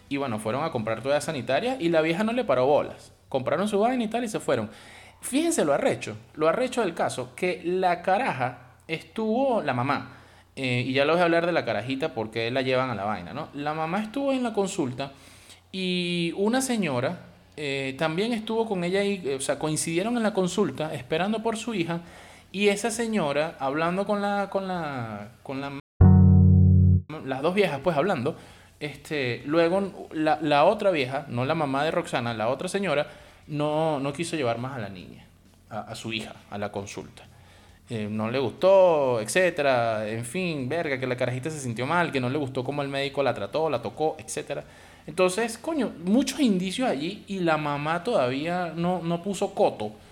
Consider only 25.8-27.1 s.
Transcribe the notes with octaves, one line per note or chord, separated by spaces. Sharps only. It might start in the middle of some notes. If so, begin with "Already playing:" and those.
F#2 D3 F#3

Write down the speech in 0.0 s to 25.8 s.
Y bueno, fueron a comprar toda sanitaria y la vieja no le paró bolas. Compraron su vaina y tal y se fueron. Fíjense lo arrecho, lo arrecho del caso, que la caraja estuvo, la mamá, eh, y ya les voy a hablar de la carajita porque la llevan a la vaina, ¿no? La mamá estuvo en la consulta y una señora eh, también estuvo con ella y, o sea, coincidieron en la consulta esperando por su hija y esa señora hablando con la, con la, con